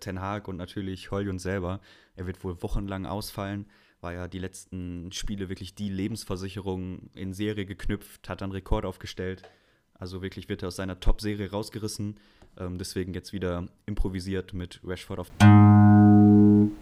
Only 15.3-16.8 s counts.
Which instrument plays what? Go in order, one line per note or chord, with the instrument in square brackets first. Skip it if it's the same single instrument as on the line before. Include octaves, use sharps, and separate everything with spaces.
[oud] G#2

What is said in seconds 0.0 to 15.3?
Ten Hag und natürlich Holjund selber. Er wird wohl wochenlang ausfallen, war ja die letzten Spiele wirklich die Lebensversicherung in Serie geknüpft, hat dann Rekord aufgestellt. Also wirklich wird er aus seiner Top-Serie rausgerissen. Ähm, deswegen jetzt wieder improvisiert mit Rashford auf